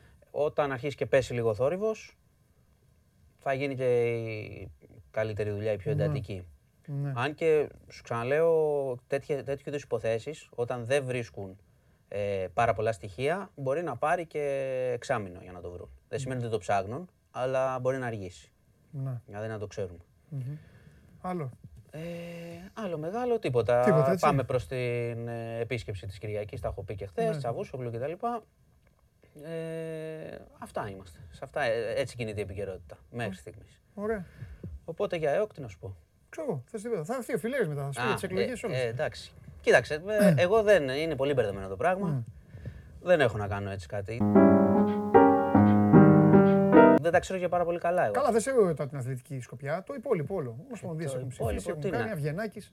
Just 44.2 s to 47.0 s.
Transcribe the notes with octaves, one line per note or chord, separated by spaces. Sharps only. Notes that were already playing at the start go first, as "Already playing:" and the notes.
Already playing: G#2
G3 C#4 E4
G#3
C#4 G4 A#4
G#2
D#3 G3
G3
B3 D#4 A#4 E5